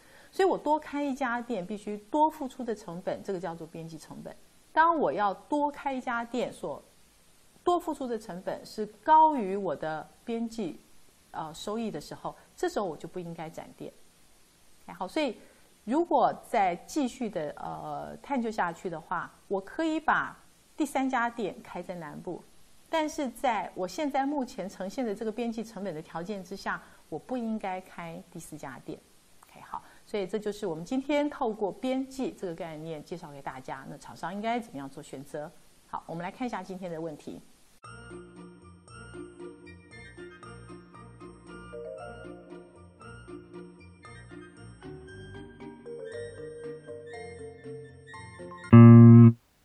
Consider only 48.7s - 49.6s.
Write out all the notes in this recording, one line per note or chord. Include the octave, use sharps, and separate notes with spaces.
A#2